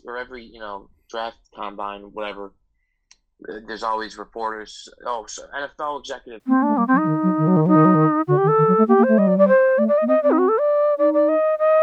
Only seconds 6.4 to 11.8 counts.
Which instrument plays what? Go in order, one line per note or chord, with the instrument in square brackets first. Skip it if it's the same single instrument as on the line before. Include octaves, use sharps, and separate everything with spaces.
[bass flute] A#3 [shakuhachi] C4
[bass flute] A#3 [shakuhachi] D4
[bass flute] A3
[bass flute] G3 [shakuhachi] A#3
[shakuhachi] C4
[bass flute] F#3
[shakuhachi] D#4
[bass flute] F#3
D#3
F#3
D#3
F#3
D#3
[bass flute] F#3 [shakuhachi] D#4
[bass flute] D#3
F#3
D#3
[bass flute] D3 [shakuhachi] F#4
[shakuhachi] G4
[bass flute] D#3
[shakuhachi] A4
[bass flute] D#3
F#3
A3
[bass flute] A#3 [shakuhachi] G4
[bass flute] A#3
[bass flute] A3 [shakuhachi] C5
[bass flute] G3 [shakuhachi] D#5
[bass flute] F#3 [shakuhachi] D5
[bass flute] G3 [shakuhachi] D5
[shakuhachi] C5
[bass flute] A3 [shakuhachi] D5
[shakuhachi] D5
D#5
[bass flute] A#3
[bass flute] C4 [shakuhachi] D#5
[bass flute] C4 [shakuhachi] D5
[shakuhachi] D#4
F#4
A4
D5
[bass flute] D#4 [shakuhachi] D5
[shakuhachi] D5
D#5
D#5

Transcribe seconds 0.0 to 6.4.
or every you know draft combine, whatever. There's always reporters. Oh, so NFL executive,